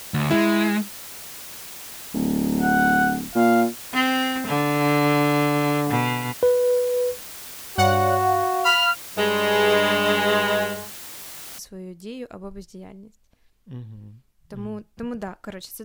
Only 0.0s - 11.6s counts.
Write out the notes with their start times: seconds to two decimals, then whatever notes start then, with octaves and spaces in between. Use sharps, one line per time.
0.14 D2
0.31 G#3 E4
2.14 D1
2.62 F#5
3.35 A#2 F5
3.94 C4
4.47 D3
5.90 B2
6.43 B4
7.78 G2 F#4 C#5 D5 F5 F#5
8.21 F5
8.65 B5 F6
9.17 G2 G#3